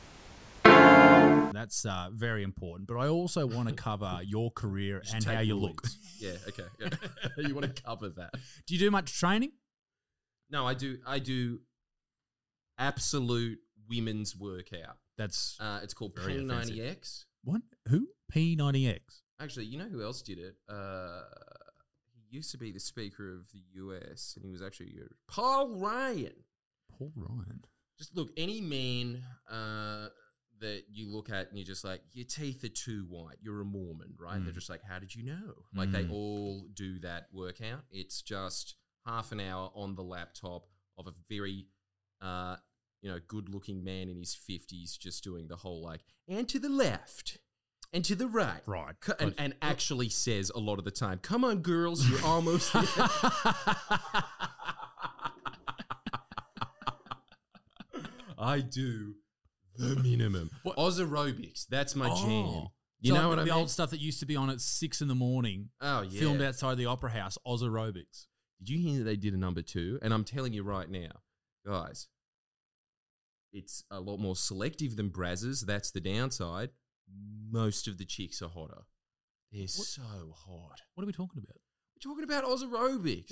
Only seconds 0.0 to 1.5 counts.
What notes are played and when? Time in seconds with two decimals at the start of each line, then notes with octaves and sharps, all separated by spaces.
0.66 F#2 D3 F3 A3 F4